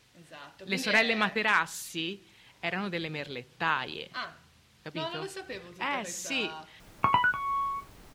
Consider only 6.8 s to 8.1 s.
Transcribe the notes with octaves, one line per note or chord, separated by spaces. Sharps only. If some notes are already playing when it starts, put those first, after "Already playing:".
C#6
B5
F#6
C#6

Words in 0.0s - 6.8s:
Esatto. Le sorelle è- Materassi erano delle merlettaie. Ah, capito? no, non lo sapevo tutta Eh questa- sì.